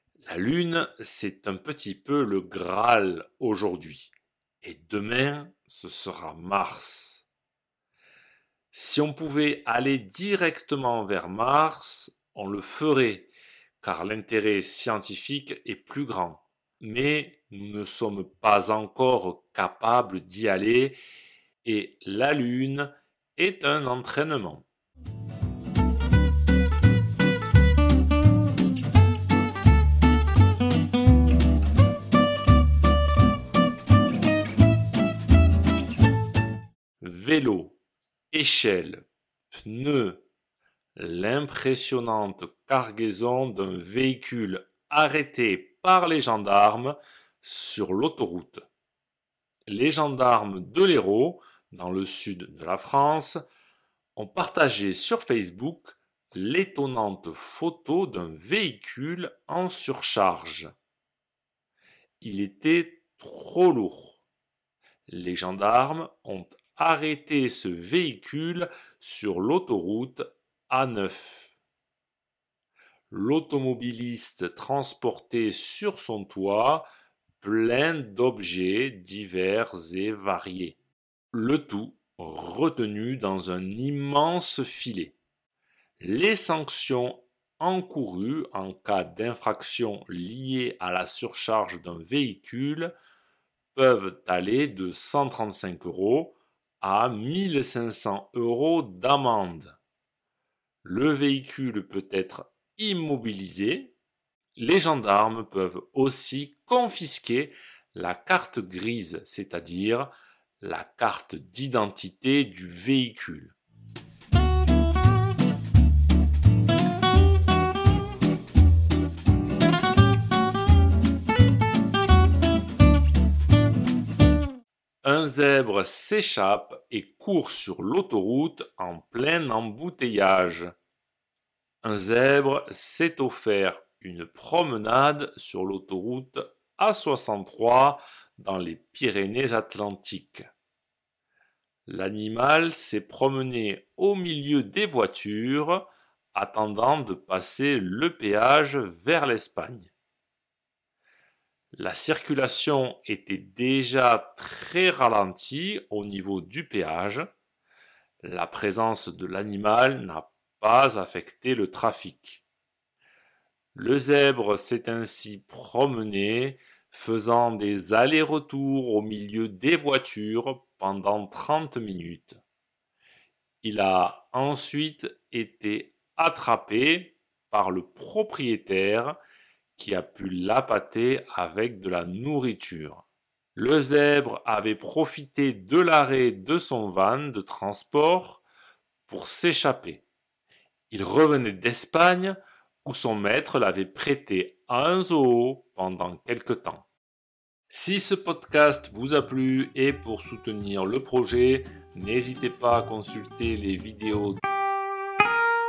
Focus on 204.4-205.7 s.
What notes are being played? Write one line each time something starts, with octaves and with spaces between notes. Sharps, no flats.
G4
G#4
A#4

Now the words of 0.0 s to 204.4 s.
la Lune, c'est un petit peu le Graal aujourd'hui. Et demain, ce sera Mars. Si on pouvait aller directement vers Mars, on le ferait, car l'intérêt scientifique est plus grand. Mais nous ne sommes pas encore capables d'y aller et la Lune est un entraînement. Vélo, échelle, pneus, l'impressionnante cargaison d'un véhicule arrêté par les gendarmes sur l'autoroute. Les gendarmes de l'Hérault dans le sud de la France, ont partagé sur Facebook l'étonnante photo d'un véhicule en surcharge. Il était trop lourd. Les gendarmes ont arrêté ce véhicule sur l'autoroute A9. L'automobiliste transportait sur son toit plein d'objets divers et variés le tout retenu dans un immense filet. Les sanctions encourues en cas d'infraction liée à la surcharge d'un véhicule peuvent aller de 135 euros à 1500 euros d'amende. Le véhicule peut être immobilisé. Les gendarmes peuvent aussi confisquer la carte grise, c'est-à-dire la carte d'identité du véhicule. Un zèbre s'échappe et court sur l'autoroute en plein embouteillage. Un zèbre s'est offert une promenade sur l'autoroute A63 dans les Pyrénées-Atlantiques. L'animal s'est promené au milieu des voitures, attendant de passer le péage vers l'Espagne. La circulation était déjà très ralentie au niveau du péage. La présence de l'animal n'a pas affecté le trafic. Le zèbre s'est ainsi promené, faisant des allers-retours au milieu des voitures pendant 30 minutes. Il a ensuite été attrapé par le propriétaire qui a pu l'appâter avec de la nourriture. Le zèbre avait profité de l'arrêt de son van de transport pour s'échapper. Il revenait d'Espagne où son maître l'avait prêté à un zoo pendant quelque temps. Si ce podcast vous a plu et pour soutenir le projet, n'hésitez pas à consulter les vidéos